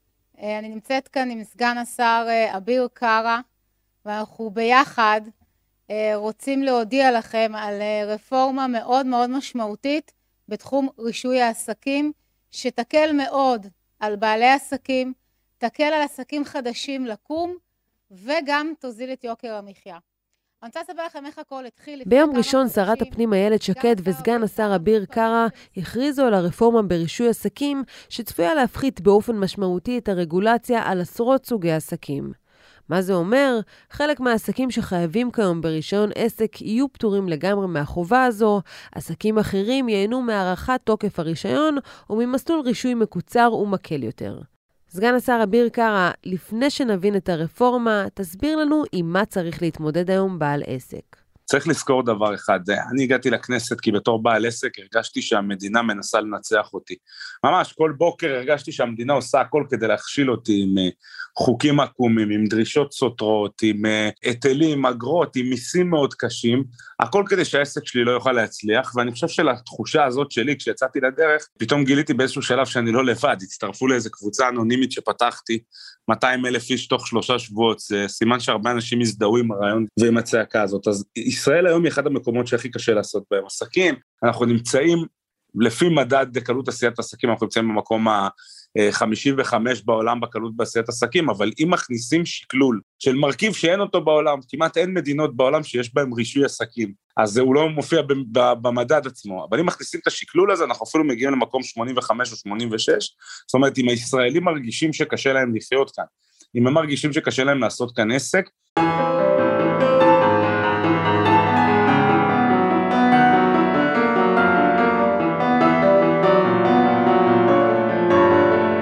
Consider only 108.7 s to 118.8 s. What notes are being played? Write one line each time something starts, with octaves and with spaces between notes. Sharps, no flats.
E3 G#5
C4
G3
A2
E3
C4
E3 A5
G#2
G#3
G#2
E3
G#2
E3 A5
B3
G#5
G#3
C#3 G5
E3
B3
F#3
E4
B3
D#3 F#5
F#3
E4
D3
A#3
F#3
F2 F5
D3
A#3
G3
E3
B3
E3 E5
G3
E3
F#3 D5
A#2
B3
A#2
F#3
A#2
D3 C#5
A3
F3
G2 C#5
D3
A3